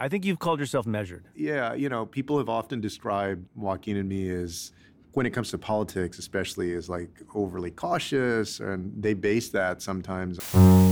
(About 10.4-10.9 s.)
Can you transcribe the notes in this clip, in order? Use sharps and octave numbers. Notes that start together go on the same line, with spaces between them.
F#2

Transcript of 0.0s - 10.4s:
I think you've called yourself measured. Yeah, you know, people have often described Joaquin and me as, when it comes to politics, especially, as like overly cautious, and they base that sometimes